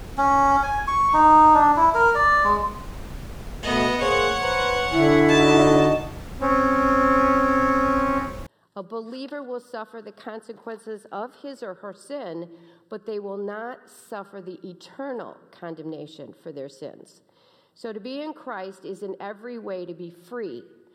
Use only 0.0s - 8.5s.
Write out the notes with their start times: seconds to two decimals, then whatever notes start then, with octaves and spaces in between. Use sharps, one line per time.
0.18 C#4
0.63 G#5
0.88 C#6
1.13 D#4
1.55 D4
1.77 E4
1.95 A#4
2.15 D5
2.44 G#3
3.62 B2 A3 B3 D#5
4.00 A#3 G#4 C5 C#5 F#5
4.42 B4 C5 A#5
4.92 D3 E4 G#5
5.28 D#4 F#4 D#5 A5
6.41 C4 C#4